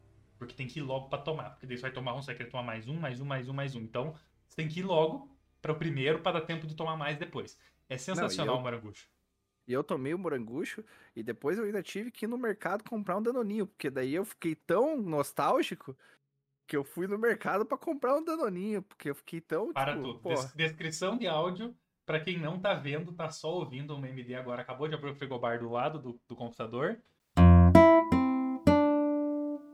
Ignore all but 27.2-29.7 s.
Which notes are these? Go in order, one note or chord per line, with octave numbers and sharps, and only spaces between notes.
F2
E4
C4
D4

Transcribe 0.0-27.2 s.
Porque tem que ir logo para tomar. Porque daí você vai tomar um, você vai querer tomar mais um, mais um, mais um, mais um. Então você tem que ir logo para o primeiro para dar tempo de tomar mais depois. É sensacional Não, eu... o morangucho. E eu tomei o morangucho e depois eu ainda tive que ir no mercado comprar um danoninho, porque daí eu fiquei tão nostálgico que eu fui no mercado para comprar um danoninho, porque eu fiquei tão Para tipo, tudo. Des descrição de áudio para quem não tá vendo, tá só ouvindo, uma MD agora acabou de abrir o frigobar do lado do, do computador,